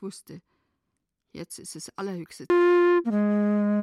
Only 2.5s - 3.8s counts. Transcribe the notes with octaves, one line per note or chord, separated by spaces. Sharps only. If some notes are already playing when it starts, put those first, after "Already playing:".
Already playing: F4
A#3
G#3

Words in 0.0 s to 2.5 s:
wusste, jetzt ist es allerhöchste